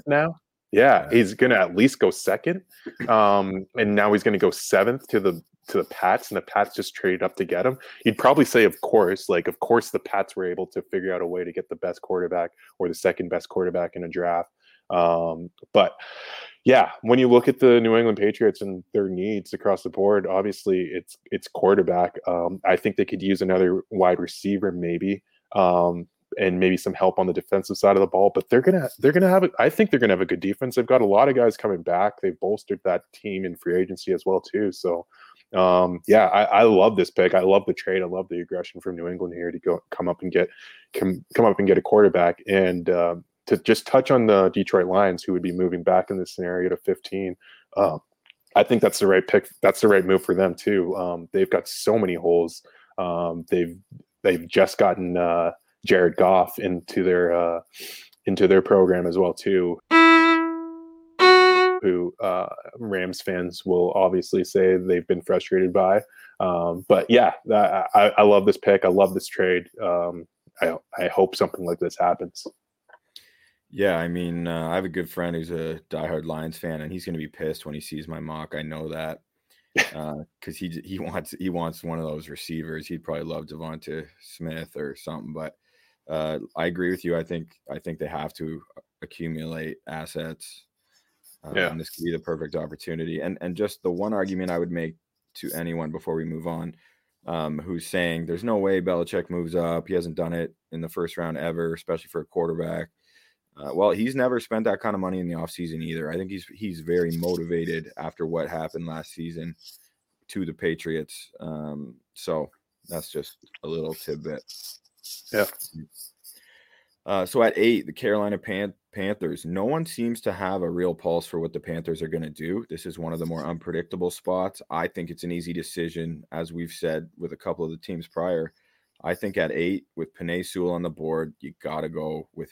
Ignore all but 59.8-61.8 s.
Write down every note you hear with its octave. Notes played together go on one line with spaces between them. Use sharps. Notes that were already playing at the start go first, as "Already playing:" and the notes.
E4
F#4